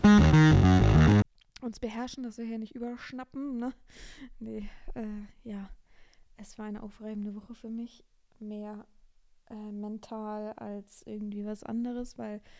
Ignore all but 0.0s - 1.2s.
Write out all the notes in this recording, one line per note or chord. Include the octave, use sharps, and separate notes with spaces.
G#3
D#2
D#3
F#1
F#2
G#1
D#2
G#2